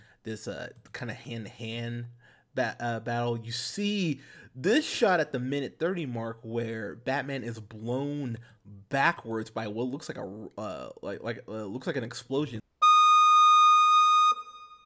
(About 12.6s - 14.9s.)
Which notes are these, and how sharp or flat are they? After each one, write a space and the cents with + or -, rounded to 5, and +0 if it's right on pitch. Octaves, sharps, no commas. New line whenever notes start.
D#6 -15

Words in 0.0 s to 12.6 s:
this uh, kind of hand to hand battle. You see this shot at the minute 30 mark where Batman is blown backwards by what looks like a uh, like like uh, looks like an explosion.